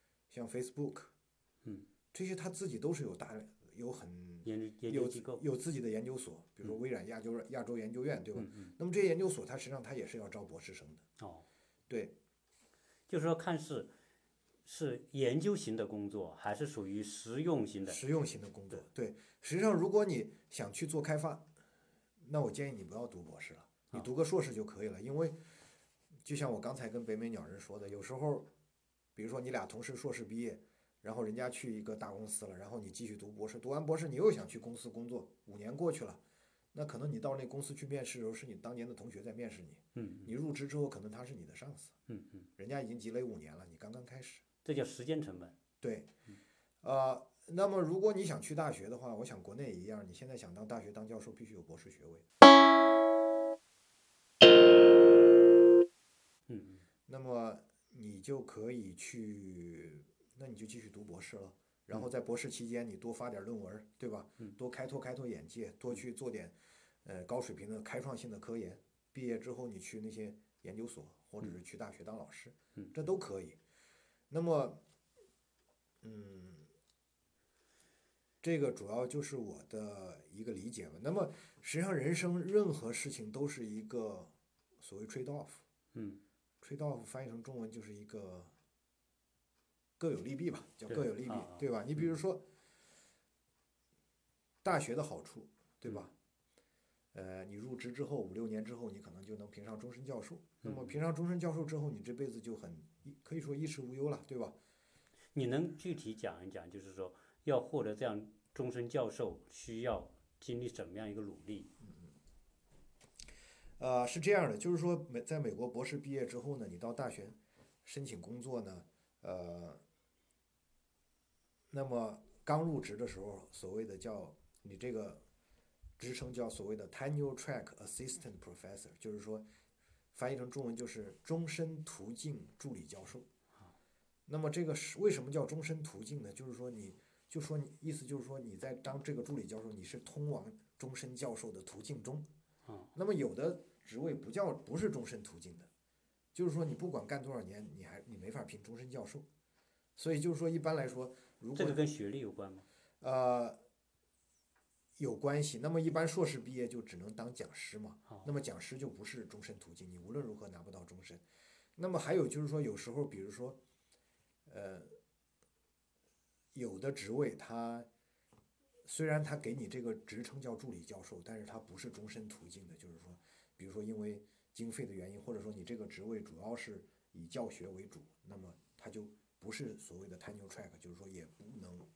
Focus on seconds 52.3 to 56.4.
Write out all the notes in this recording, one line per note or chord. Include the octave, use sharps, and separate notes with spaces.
C#4 E4
F4 A#4 C5 D#5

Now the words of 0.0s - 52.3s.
像 Facebook，嗯，这些他自己都是有大有很研究研有究机构，有自己的研究所，比如说微软亚洲亚洲研究院，对吧？嗯嗯，那么这些研究所，它实际上它也是要招博士生的，哦，对，就是说看是是研究型的工作，还是属于实用型的？实用型的工作。对，实际上如果你想去做开发，那我建议你不要读博士了，你读个硕士就可以了，因为就像我刚才跟北美鸟人说的，有时候，比如说你俩同时硕士毕业，然后人家去一个大公司了，然后你继续读博士，读完博士你又想去公司工作，五年过去了。那可能你到那公司去面试的时候，是你当年的同学在面试你。嗯你入职之后，可能他是你的上司，嗯嗯，人家已经积累五年了，你刚刚开始。这叫时间成本。对，呃，那么如果你想去大学的话，我想国内也一样，你现在想当大学当教授，必须有博士学位。